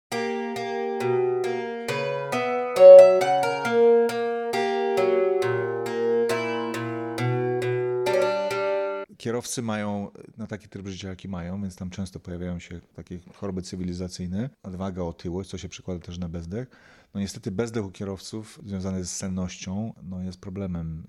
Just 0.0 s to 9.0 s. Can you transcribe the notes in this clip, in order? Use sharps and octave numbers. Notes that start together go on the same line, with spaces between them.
A#3 G4
A#3
B2
A#3
C#3 B4
B3 E5
F#3 C#5
E5
C#3 F#5
A#4
A#3
A#3
A#3 G4
F#3
A#2
A#3
A#2 E4
A#2
B2
B2
G3 D4
C#4
D4
G3